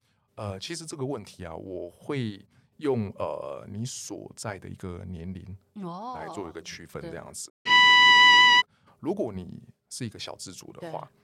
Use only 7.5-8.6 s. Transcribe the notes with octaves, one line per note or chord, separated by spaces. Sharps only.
B5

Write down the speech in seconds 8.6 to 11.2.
哦，如果你是一个小资族的话。